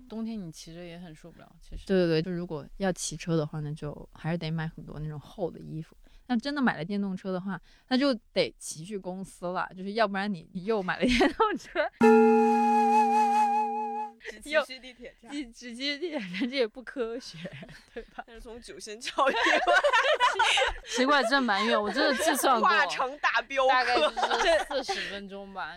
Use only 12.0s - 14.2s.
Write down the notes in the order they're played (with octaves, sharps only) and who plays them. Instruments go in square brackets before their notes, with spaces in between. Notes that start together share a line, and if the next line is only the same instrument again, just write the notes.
[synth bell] A#3 A4 [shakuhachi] G#5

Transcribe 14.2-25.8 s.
只又骑去地铁站，只只骑地铁站，这也不科学，对吧？但是从九仙桥一奇怪，真蛮远，我真的 计算过，化成大镖大概就客，是 四十分钟吧。